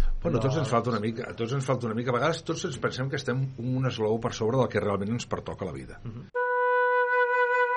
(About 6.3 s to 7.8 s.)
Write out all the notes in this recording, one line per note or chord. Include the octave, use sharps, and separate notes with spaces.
B4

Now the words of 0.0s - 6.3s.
Bueno, No, tots ens falta una mica, a tots ens falta una mica. A vegades tots ens pensem que estem un esglaó per sobre del que realment ens pertoca a la vida.